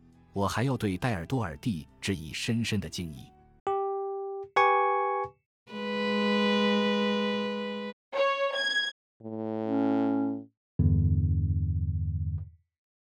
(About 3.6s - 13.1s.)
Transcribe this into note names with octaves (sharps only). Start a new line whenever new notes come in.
G4
G4 B4 G#5 C#6
G#3 B4
C#5
G#6
A2
C#4
E2 G2 D3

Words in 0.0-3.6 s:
我还要对戴尔多尔蒂致以深深的敬意。